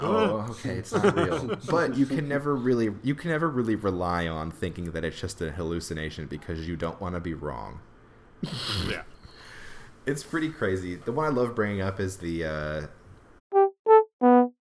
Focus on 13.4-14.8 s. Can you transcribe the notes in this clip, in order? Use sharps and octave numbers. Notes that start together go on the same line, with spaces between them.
G4
A4
B3